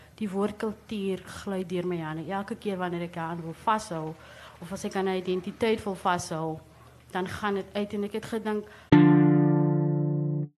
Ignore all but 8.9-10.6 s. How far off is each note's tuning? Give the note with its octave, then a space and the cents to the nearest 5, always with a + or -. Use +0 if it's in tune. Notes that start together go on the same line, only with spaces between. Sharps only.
D3 +0 F3 +0 D4 +0